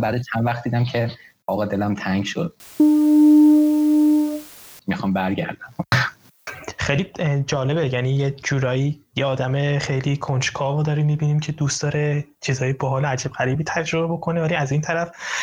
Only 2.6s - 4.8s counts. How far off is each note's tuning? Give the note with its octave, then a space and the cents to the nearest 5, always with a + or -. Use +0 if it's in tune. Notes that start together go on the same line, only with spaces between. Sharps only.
D4 +45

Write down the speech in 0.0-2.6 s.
بعد چند وقت دیدم که آقا دلم تنگ شد.